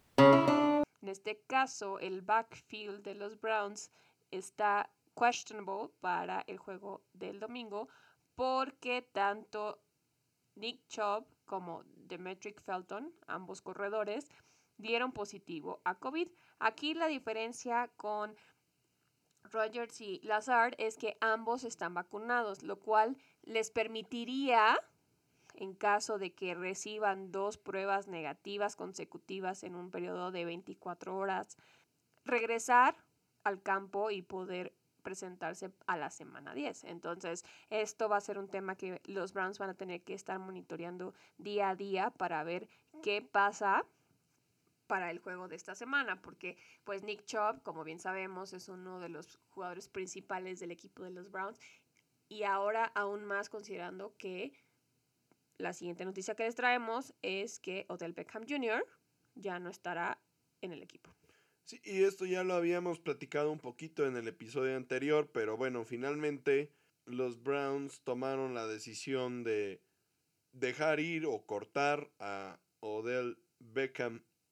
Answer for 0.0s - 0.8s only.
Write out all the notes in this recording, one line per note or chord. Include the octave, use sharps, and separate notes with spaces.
C#3
E4
D4